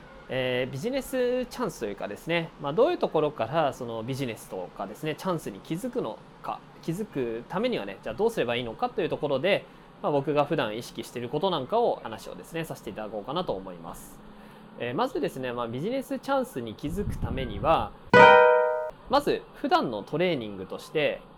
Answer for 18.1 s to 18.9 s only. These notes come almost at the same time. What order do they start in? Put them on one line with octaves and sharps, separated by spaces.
B4 D#5 A#4 G5